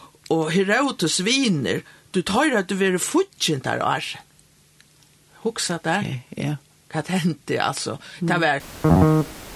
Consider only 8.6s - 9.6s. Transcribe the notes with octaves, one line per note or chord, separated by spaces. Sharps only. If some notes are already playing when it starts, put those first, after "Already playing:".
D#3
E2
F#2
D#3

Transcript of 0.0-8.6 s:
och Herodotus viner. Du tar att du är futchen där alltså. Huxa där. Ja. Vad hände alltså? Det var